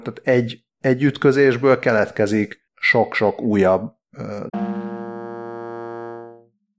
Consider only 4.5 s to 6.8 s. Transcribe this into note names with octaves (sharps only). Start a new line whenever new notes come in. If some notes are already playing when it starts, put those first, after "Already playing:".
A#2 G3 G#3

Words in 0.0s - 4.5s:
tehát egy, egy ütközésből keletkezik sok-sok újabb